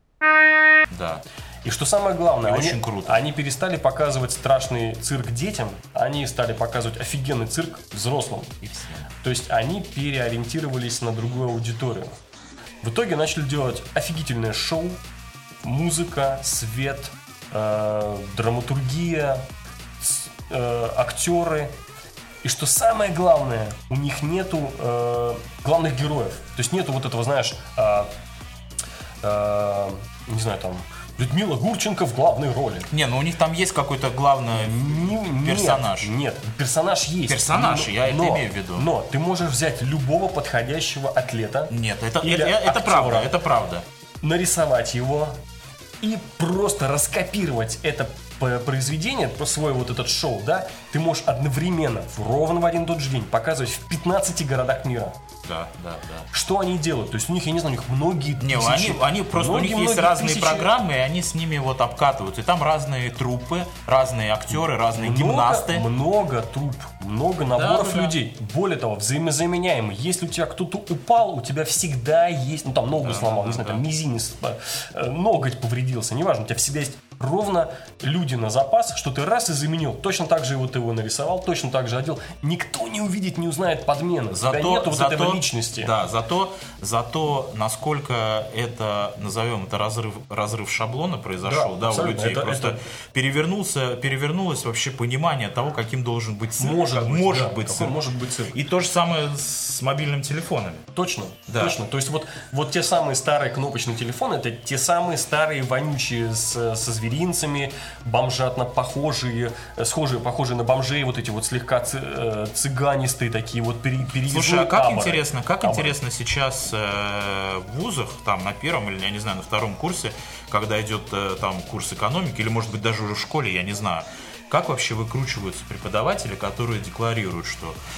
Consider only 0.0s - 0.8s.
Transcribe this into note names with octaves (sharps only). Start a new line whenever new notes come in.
D#4